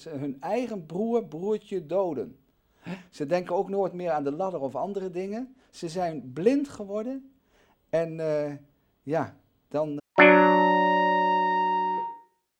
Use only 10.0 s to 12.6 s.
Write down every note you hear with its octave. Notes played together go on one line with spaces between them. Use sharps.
F#3 D4 A#5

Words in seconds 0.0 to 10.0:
hun eigen broer, broertje doden. Ze denken ook nooit meer aan de ladder of andere dingen. Ze zijn blind geworden. En uh, ja, dan,